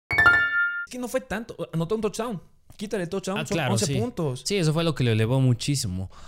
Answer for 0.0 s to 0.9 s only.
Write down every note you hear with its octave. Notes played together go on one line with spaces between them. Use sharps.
C#7
A6
F6
A6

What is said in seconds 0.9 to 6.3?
que no fue tanto. Anotó un touchdown. Quítale touchdown, Ah, son claro, 11 sí. puntos. Sí, eso fue lo que le elevó muchísimo.